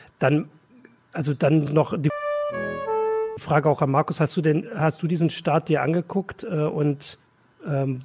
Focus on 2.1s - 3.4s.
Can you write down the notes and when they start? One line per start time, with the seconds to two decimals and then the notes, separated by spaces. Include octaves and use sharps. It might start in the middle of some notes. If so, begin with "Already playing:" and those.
Already playing: D5
2.51 E2 B2 G#3 C#5
2.87 A4